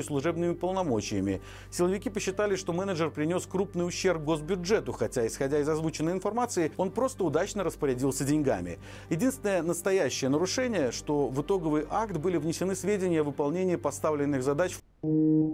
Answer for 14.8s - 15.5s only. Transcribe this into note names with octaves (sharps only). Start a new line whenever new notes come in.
D#3